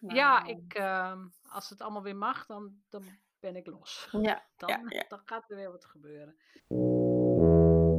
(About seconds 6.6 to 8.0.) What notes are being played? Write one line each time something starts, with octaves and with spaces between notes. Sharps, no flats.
B1
E2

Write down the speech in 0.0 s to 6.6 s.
Maar, ja, ik, ehm, als het allemaal weer mag, dan, dan ben ik los. Ja, Dan, dan gaat er weer wat gebeuren.